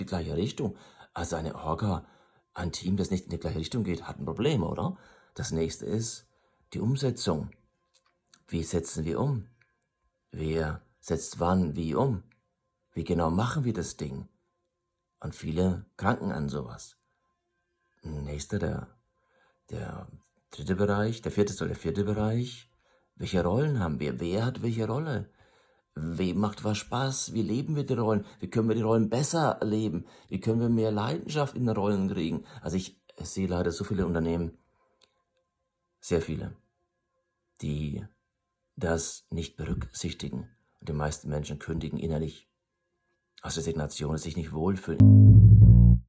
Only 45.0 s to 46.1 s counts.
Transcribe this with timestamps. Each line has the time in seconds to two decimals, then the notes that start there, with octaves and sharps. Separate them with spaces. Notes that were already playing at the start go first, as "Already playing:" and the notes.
Already playing: G#2 G#3 C4
45.27 A#1
45.62 A#1